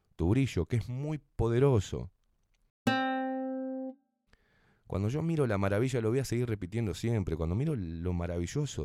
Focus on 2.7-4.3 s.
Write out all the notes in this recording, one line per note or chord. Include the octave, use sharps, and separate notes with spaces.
C4